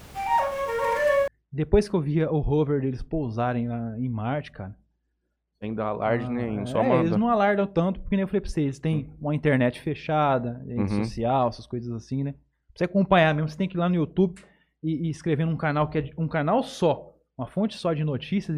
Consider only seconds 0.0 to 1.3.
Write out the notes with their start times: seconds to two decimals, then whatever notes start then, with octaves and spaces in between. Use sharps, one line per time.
0.16 G5
0.27 A#5
0.39 C#5
0.51 C#5
0.67 A#4
0.79 C#5
0.85 A#4
0.92 C#5
0.97 D5
1.08 C#5